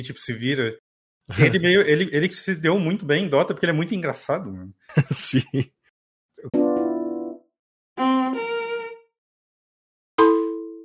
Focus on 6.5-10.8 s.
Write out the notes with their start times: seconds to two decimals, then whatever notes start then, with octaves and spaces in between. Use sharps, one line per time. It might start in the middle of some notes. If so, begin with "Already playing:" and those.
6.54 B3 D4 F4
6.77 E4
7.98 C4
8.36 A#4
10.18 E4 A4 B5 C6